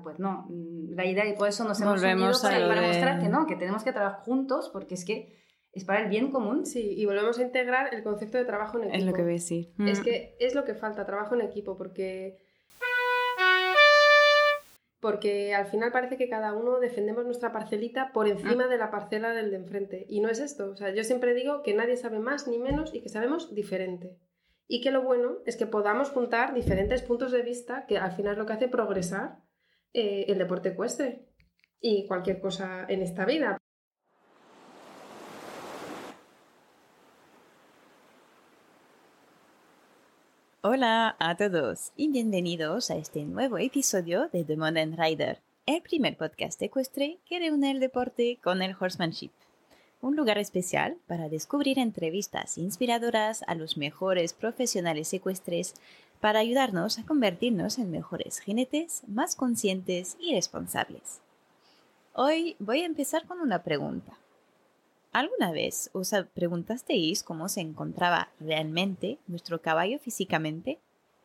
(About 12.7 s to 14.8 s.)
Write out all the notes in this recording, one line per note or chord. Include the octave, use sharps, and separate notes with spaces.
B4
F#4
D5